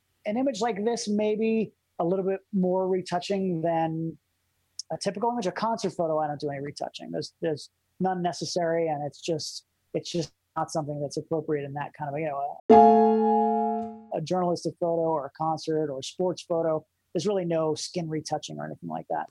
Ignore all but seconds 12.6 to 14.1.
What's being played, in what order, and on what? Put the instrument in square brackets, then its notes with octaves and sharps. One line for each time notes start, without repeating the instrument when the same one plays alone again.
[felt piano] A3 F5 G#5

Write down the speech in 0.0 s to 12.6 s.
an image like this, maybe a little bit more retouching than a typical image. A concert photo, I don't do any retouching. There's, there's none necessary. And it's just, it's just not something that's appropriate in that kind of, you know,